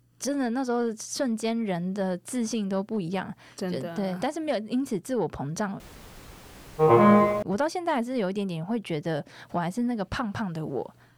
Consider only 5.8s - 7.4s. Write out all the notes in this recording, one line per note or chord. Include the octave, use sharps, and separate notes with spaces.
D#3
A#2
G#3